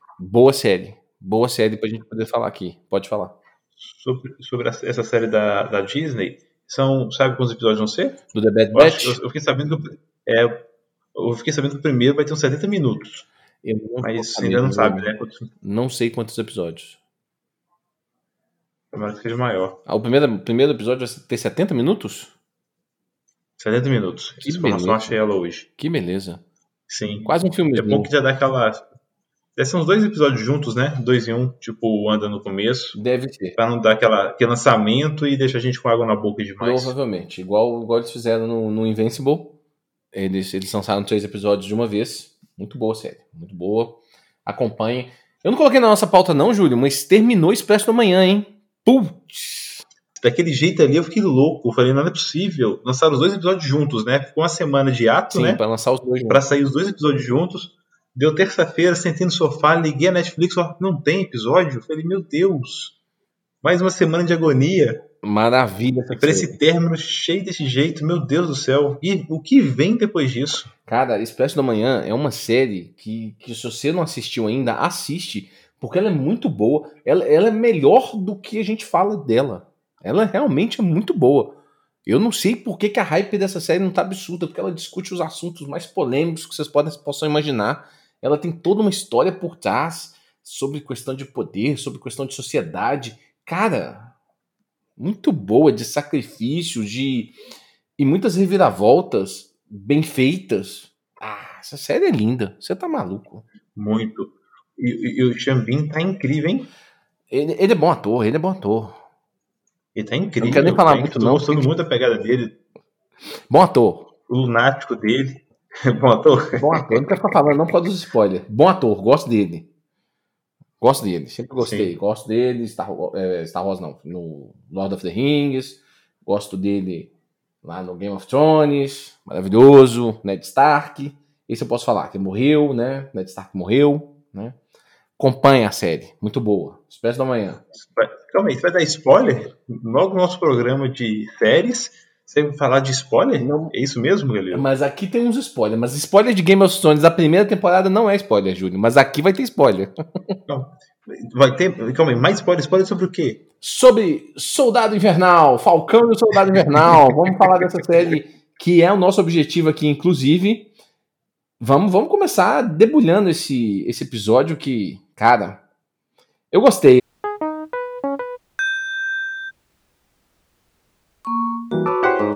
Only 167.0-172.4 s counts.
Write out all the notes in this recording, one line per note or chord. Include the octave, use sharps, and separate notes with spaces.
G#4
D#4
B4
C#4
B4
G6
A#3 C#6
E3 G3 A#3 F#4
B4 C#5 A5 D6 E6
E4 G4 G#4 C5 F#5
G#2